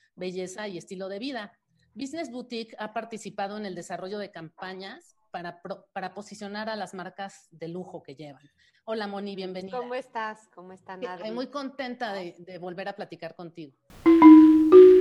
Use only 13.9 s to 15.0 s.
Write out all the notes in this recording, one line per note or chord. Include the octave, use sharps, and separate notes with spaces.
E4
D#4
F#4